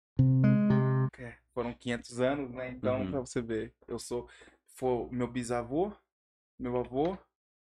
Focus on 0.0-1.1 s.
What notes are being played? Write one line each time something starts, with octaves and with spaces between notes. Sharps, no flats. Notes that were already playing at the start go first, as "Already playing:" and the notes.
C3
G#3
C3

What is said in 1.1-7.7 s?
É, foram 500 anos, né? Então, Uhum. pra você ver, eu sou, foi meu bisavô, meu avô,